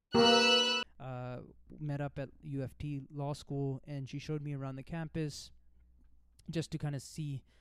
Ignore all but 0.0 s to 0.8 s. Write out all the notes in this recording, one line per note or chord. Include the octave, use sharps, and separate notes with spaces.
A#3 G4 A#4 B4 E6 F#6